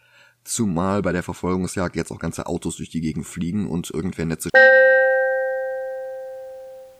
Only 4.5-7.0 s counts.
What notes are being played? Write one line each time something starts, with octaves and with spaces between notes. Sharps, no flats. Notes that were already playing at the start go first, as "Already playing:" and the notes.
C5 G5 G6 A#6